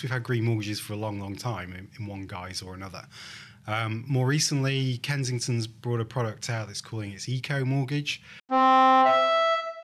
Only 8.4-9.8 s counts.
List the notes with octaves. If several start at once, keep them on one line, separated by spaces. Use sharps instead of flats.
C4
E5